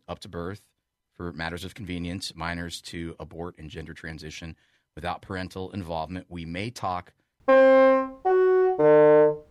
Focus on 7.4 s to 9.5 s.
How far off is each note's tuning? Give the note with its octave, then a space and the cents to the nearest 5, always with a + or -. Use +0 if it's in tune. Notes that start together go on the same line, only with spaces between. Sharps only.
C4 +20
F#4 +10
D3 +45